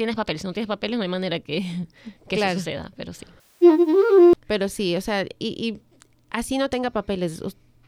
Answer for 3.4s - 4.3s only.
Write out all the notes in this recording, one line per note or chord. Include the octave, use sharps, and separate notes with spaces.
F4
D#4
F4
D#4
G4
A#4
G4
F4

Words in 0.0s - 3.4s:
tienes papeles, si no tienes papeles no hay manera que, que eso suceda, pero sí.